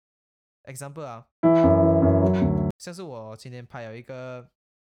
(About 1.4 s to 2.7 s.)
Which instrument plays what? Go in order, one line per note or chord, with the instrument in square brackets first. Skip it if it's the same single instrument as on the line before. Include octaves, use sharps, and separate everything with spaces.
[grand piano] E3 E4
F#2
E3
F#2
F#3
D2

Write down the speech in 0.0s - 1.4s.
example 啊。